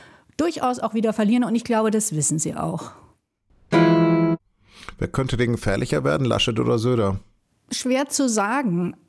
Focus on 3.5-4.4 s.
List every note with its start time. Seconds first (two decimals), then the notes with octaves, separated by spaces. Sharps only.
3.72 E3 F3 G#3 E4 F4